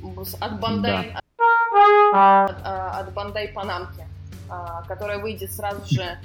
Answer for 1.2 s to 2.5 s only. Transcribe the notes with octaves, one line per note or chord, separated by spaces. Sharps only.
A#4
G#4
G3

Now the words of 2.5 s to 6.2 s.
от, а, от Бандай Панамки, которая выйдет сразу же...